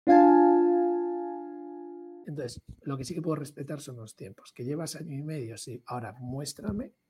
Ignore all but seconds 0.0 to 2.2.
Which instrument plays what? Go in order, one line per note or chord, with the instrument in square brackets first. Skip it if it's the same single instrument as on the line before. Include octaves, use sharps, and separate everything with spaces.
[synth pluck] D4 F4 F5 G#5 A5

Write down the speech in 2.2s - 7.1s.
Entonces, lo que sí que puedo respetar son los tiempos. Que llevas año y medio, sí. Ahora, muéstrame